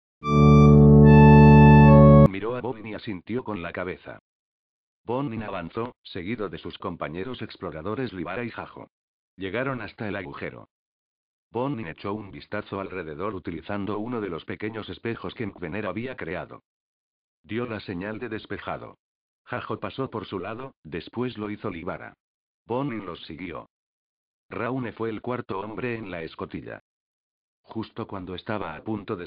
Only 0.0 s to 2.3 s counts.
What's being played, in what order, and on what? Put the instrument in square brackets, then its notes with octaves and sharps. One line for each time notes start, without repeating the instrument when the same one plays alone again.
[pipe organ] D2 D3 F#3 A3 D6
A5
C#5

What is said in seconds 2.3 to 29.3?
miró a Bonin y asintió con la cabeza. Bonin avanzó, seguido de sus compañeros exploradores Libara y Jajo. Llegaron hasta el agujero. Bonin echó un vistazo alrededor utilizando uno de los pequeños espejos que Mkvener había creado. Dio la señal de despejado. Jajo pasó por su lado, después lo hizo Libara. Bonin los siguió. Raune fue el cuarto hombre en la escotilla. Justo cuando estaba a punto de